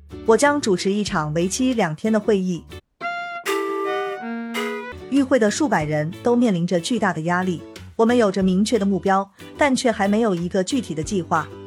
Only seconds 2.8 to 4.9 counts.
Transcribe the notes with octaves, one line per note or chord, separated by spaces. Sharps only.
F5
E4 G4 A4
D#5 F#5
A#3
G#4 B4